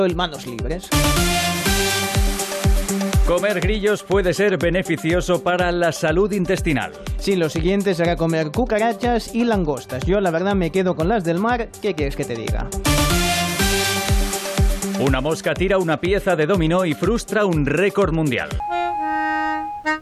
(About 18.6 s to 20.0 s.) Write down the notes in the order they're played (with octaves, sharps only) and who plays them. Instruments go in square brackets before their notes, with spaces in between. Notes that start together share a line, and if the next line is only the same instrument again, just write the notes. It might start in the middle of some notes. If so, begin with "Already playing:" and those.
Already playing: [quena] G#5
[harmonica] F4
D#4
D#4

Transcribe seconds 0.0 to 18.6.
el manos libres. Comer grillos puede ser beneficioso para la salud intestinal. Sí, lo siguiente será comer cucarachas y langostas. Yo la verdad me quedo con las del mar. ¿Qué quieres que te diga? Una mosca tira una pieza de dominó y frustra un récord mundial.